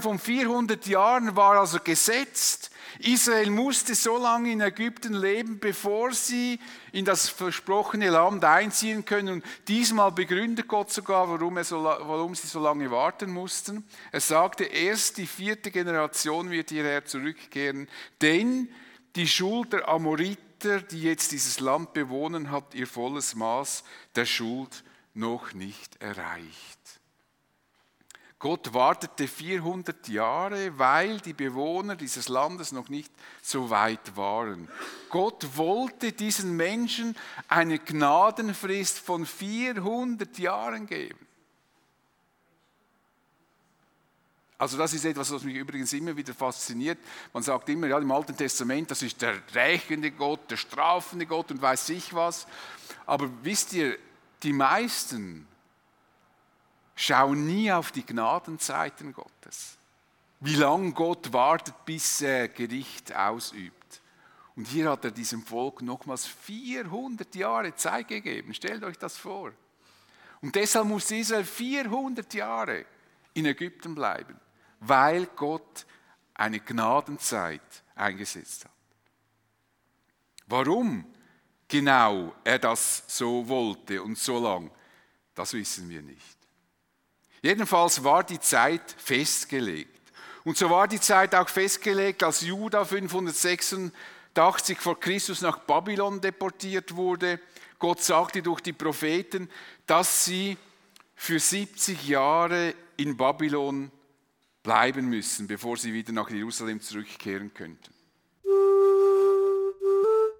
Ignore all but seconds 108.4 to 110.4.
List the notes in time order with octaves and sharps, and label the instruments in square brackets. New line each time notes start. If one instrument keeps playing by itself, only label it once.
[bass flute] G4
G4
A4